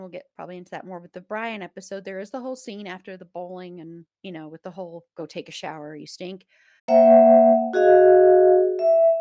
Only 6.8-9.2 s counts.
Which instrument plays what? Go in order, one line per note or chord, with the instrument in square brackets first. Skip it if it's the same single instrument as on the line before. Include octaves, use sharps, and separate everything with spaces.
[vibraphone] A#3 C5 E5 F#5 G5
F#4 G#4 D#5 F5
E5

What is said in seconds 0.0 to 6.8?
We'll get probably into that more with the Brian episode. There is the whole scene after the bowling and, you know, with the whole go take a shower, you stink.